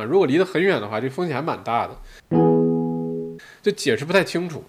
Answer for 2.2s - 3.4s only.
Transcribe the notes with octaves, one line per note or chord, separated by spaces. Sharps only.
E3 B3 G#4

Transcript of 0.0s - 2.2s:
如果离得很远的话，这风险还蛮大的，